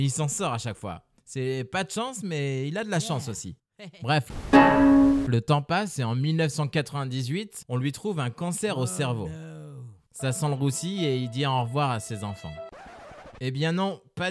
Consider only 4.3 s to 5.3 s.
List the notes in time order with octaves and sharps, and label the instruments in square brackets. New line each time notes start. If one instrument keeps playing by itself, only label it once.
[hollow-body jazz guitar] C#4 G#4 D#5 A5 B5